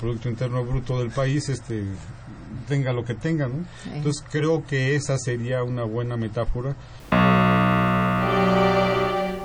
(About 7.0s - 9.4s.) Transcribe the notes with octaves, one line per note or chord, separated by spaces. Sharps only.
B1
F#3 G4 D5